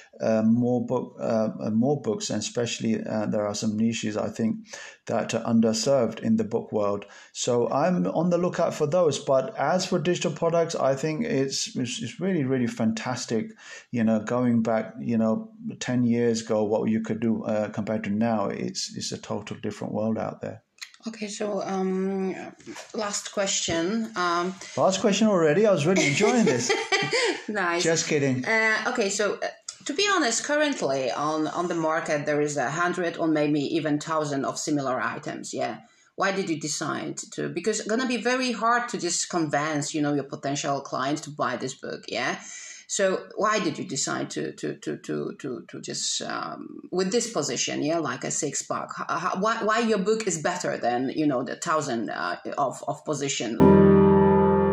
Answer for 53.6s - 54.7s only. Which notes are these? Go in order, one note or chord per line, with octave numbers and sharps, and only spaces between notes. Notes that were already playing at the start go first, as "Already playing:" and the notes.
Already playing: F2 D#3 G3